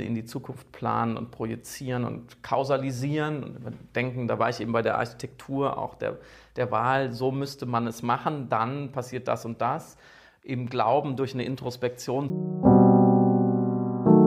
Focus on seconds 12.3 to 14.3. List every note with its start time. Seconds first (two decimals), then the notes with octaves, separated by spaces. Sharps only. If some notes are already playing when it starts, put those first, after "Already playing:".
Already playing: D#3 F#3
12.63 B2 G3 C4
14.05 D#3 F#3 A3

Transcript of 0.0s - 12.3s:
in die Zukunft planen und projizieren und kausalisieren und denken, da war ich eben bei der Architektur auch der, der Wahl, so müsste man es machen, dann passiert das und das im Glauben, durch eine Introspektion